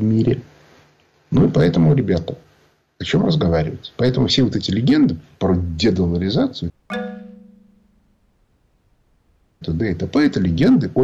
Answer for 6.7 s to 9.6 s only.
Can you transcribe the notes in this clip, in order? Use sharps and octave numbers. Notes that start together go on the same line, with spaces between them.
G3 A3 B4